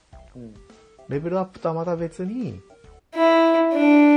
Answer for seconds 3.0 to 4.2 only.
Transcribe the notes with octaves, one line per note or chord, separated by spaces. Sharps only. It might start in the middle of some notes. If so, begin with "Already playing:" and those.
E4
D4